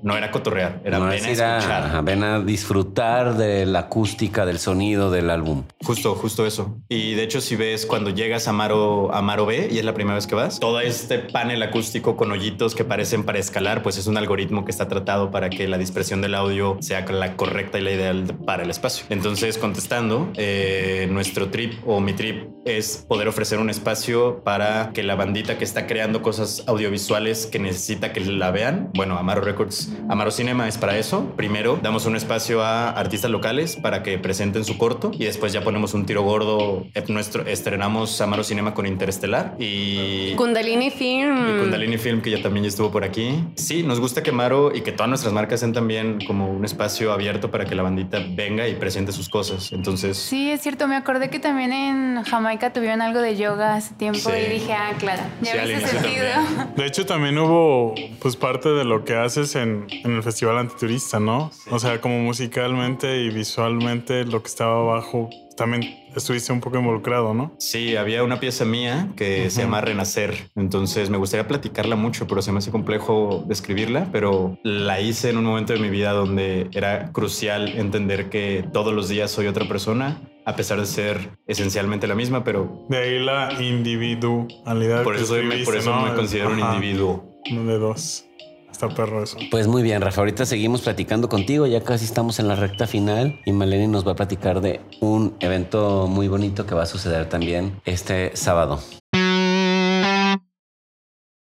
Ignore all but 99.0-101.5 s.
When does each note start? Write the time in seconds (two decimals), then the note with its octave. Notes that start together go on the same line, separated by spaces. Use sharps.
99.14 F#3
100.03 G3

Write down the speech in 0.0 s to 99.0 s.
No era cotorrear, era No, ven a- escuchar. ajá, ven a disfrutar de la acústica, del sonido del álbum. Justo, justo eso. Y de hecho, si ves cuando llegas a Maro, a Maro B y es la primera vez que vas, todo este panel acústico con hoyitos que parecen para escalar, pues es un algoritmo que está tratado para que la dispersión del audio sea la correcta y la ideal para el espacio. Entonces, contestando, eh, nuestro trip o mi trip es poder ofrecer un espacio para que la bandita que está creando cosas audiovisuales que necesita que la vean, bueno, Amaro Records, Amaro Cinema es para eso. Primero, damos un espacio a artistas locales para que presenten su corto y después ya ponemos un tiro gordo. Eh, Nuestro, estrenamos Amaro Cinema con Interestelar y... Kundalini Film. y Kundalini Film, que ya también ya estuvo por aquí. Sí, nos gusta que Amaro y que todas nuestras marcas sean también como un espacio abierto para que la bandita venga y presente sus cosas. Entonces, Sí, es cierto. Me acordé que también en Jamaica tuvieron algo de yoga hace tiempo Sí. y dije, ah, claro, ya Sí, inicio sentido. también. De hecho, también hubo pues parte de lo que haces en, en el Festival Antiturista, ¿no? O sea, como musicalmente y visualmente lo que estaba abajo, también estuviste un poco involucrado, ¿no? Sí, había una pieza mía que se llama Renacer. Entonces me gustaría platicarla mucho, pero se me hace complejo describirla. Pero la hice en un momento de mi vida donde era crucial entender que todos los días soy otra persona, a pesar de ser esencialmente la misma. Pero De ahí la individualidad. por eso, soy, me, por eso ¿no? me considero un individuo. De dos. Está perro eso. Pues muy bien, Rafa. Ahorita seguimos platicando contigo. Ya casi estamos en la recta final y Maleni nos va a platicar de un evento muy bonito que va a suceder también este sábado.